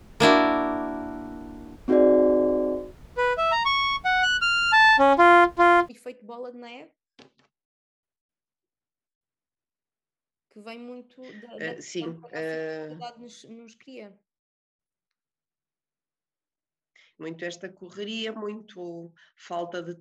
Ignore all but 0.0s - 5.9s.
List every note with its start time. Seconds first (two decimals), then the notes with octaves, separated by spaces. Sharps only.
0.20 A#3 D4 E4 F#4
1.88 C4 D#4 F#4 G#4 C5 D5
3.17 B4
3.38 E5
3.52 A#5
3.65 C#6
4.05 F#5
4.23 F#6
4.41 F6
4.72 A5
4.99 C#4
5.19 F4
5.58 F4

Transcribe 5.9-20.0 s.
efeito bola de neve. Que vem muito da, da uh, sim, que a uh... nos, nos cria. Muito esta correria, muito falta de